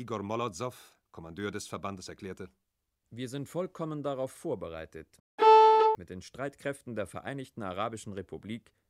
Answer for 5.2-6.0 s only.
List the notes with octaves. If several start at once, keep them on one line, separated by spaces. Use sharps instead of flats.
A4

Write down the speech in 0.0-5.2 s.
Igor Molozow, Kommandeur des Verbandes, erklärte: Wir sind vollkommen darauf vorbereitet,